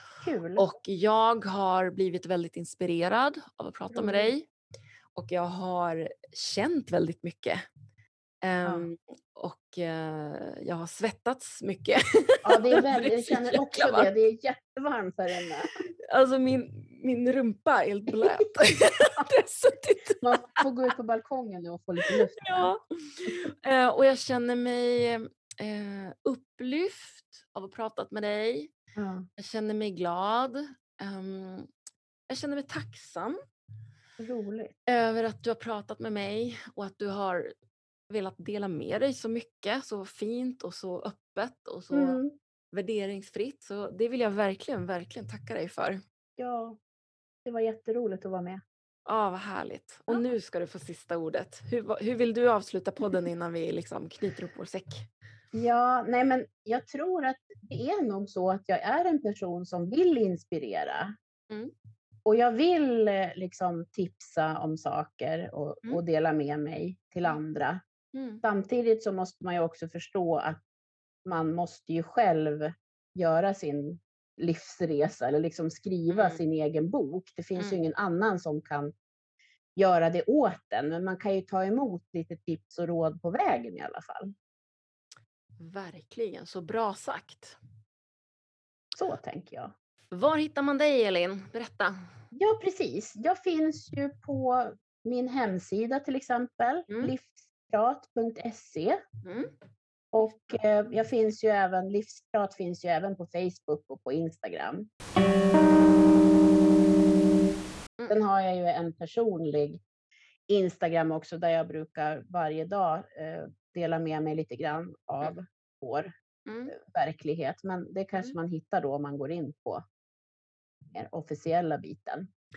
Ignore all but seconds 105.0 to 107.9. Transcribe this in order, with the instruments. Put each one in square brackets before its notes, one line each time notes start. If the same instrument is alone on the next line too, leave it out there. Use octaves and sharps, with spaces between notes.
[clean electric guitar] F#3 G3 F#4
[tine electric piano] D#4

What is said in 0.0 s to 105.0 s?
Kul. Och jag har blivit väldigt inspirerad av att prata med Roligt. dig. Och jag har känt väldigt mycket. Ehm, Och eh, jag har svettats mycket. Ja, det är väldigt, jag känner också det. varmt. Det är jättevarmt här inne. Alltså min, min rumpa är helt blöt. det Man får gå ut på balkongen nu och få lite luft. Ja. Eh, och jag känner mig eh, upplyft av att ha pratat med dig. Ja, Jag känner mig glad. Ehm, jag känner mig tacksam roligt. över att du har pratat med mig och att du har velat dela med dig så mycket, så fint och så öppet och så Mm. värderingsfritt. Så det vill jag verkligen, verkligen tacka dig för. Ja, det var jätteroligt att vara med. Ja, vad härligt. Och Ja. nu ska du få sista ordet. Hur, hur vill du avsluta podden innan vi liksom knyter upp vår säck? Ja, nej men jag tror att det är nog så att jag är en person som vill inspirera. Mm. Och jag vill eh, liksom tipsa om saker och, Mm. och dela med mig till Mm. andra. Mm. Samtidigt så måste man ju också förstå att man måste ju själv göra sin livsresa eller liksom skriva Mm. sin egen bok. Det finns ju Mm. ingen annan som kan göra det åt en, men man kan ju ta emot lite tips och råd på vägen i alla fall. Verkligen, så bra sagt. Så tänker jag. Var hittar man dig Elin? Berätta. Ja, precis. Jag finns ju på min hemsida till exempel, mm. livsprat.se. Mm. Och eh, jag finns ju även, Livsprat finns ju även på Facebook och på Instagram.